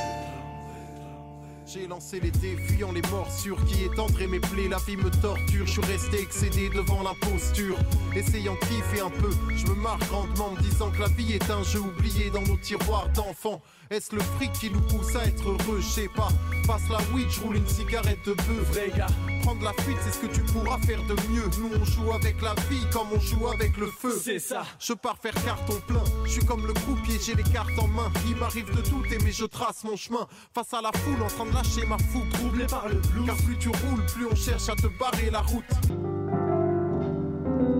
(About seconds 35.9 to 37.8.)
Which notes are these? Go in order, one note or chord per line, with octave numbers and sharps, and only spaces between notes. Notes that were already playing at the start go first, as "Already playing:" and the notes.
Already playing: G2 D3 F3
G4
G4
G2 D3 F3 F4
E4
F4
E4
E2 D3 G3
E2 D3 G3 C4
B3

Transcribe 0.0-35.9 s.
J'ai lancé les fuyant les morsures qui étendraient mes plaies. La vie me torture, je suis resté excédé devant l'imposture. Essayant de kiffer un peu, je me marre grandement me disant que la vie est un jeu oublié dans nos tiroirs d'enfants. Est-ce le fric qui nous pousse à être heureux? Je sais pas. Passe la weed, roule une cigarette de peu. Vrai gars, prendre la fuite, c'est ce que tu pourras faire de mieux. Nous on joue avec la vie comme on joue avec le feu. C'est ça. Je pars faire carton plein. Je suis comme le croupier, j'ai les cartes en main. Il m'arrive de douter, mais je trace mon chemin. Face à la foule en train de lâcher ma fougue. Troublé par le blues. Car plus tu roules, plus on cherche à te barrer la route.